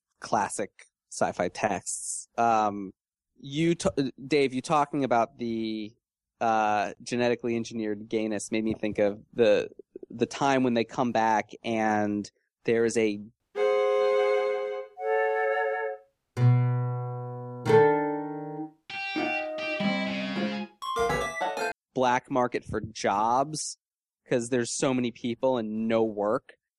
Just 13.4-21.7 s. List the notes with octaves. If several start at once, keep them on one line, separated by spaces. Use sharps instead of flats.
G#4 C5 F#5
A4 C#5 F#5
B2
D#3 D4 A4
G4
D#4 F4 D#5 F#5
G4
G3 C4 E4
C#3
G#3 F4 C5
C6 C#6
B1 A#4 F5 G5 D6
A#1 D3 G4 B4 C#5 G#5 E6 B6
E5 D6
A4 C#5 D#5 F#5
E3 A4 C5 F5 G#5 F6 G6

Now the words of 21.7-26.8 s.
black market for jobs because there's so many people and no work.